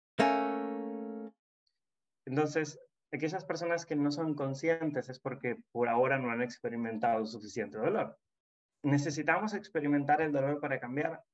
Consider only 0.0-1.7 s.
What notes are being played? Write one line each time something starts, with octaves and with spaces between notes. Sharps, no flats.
A3 A#3 C#4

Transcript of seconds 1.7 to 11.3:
Entonces, aquellas personas que no son conscientes es porque por ahora no han experimentado suficiente dolor. ¿Necesitamos experimentar el dolor para cambiar?